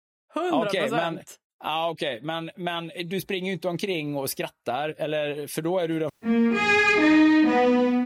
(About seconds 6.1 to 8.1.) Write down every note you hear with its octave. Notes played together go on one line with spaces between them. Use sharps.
A#3
G#4
D#4
B3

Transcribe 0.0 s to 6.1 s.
100 procent! Ja, okej, okay. men, men du springer ju inte omkring och skrattar, eller, för då är du den